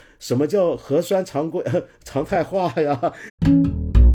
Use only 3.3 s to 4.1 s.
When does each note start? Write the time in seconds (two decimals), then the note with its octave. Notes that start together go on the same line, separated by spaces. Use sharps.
3.42 E3 C#4
3.64 D#1
3.95 A#1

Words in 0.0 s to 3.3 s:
什么叫核酸常规常态化呀，